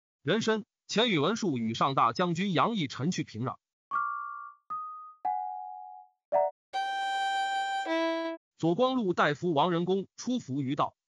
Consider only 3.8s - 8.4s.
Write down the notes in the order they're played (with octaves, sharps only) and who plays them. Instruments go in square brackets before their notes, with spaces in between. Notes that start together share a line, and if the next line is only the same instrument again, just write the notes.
[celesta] C#6 D6 F6
D#6
F#5 G#5
D5 E5 F#5 A#5
[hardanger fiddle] G5
E4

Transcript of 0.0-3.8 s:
人参。前宇文述与上大将军杨义臣去平壤，